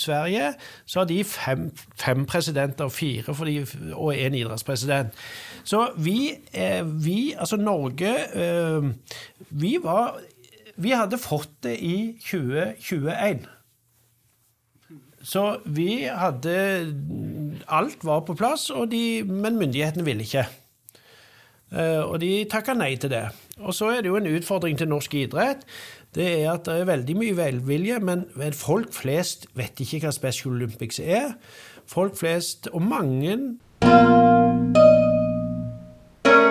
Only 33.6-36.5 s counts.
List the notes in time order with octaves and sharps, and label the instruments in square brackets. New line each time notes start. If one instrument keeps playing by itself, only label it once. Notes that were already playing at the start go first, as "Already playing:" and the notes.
[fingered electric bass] A#1 B3 [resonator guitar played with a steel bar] A#3 F4
[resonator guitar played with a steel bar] D#5
A3 C#4 A#4